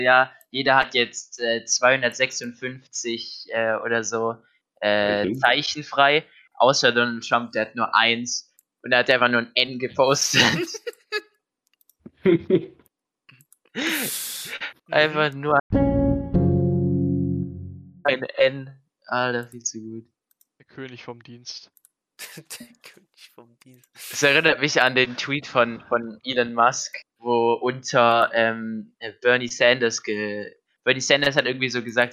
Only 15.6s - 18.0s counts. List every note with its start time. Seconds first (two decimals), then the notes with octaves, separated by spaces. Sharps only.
15.72 E1 A#1 C3 C#4
16.34 F#2 C#3 F3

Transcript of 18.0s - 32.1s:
ein N. Alter, viel zu gut. Der König vom Dienst. der König vom Dienst. Das erinnert mich an den Tweet von, von Elon Musk, wo unter ähm, Bernie Sanders ge Bernie Sanders hat irgendwie so gesagt,